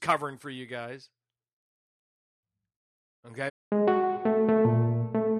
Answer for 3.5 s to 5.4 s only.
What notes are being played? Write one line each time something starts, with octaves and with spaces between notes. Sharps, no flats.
G#3
F#4
A3
A3
A#2
A3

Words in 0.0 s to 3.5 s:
covering for you guys. Okay,